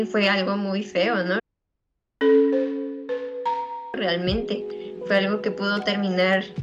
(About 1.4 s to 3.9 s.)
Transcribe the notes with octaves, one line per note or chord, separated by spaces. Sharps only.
C#4 A4
C5
B4
A#5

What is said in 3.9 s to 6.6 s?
Realmente fue algo que pudo terminar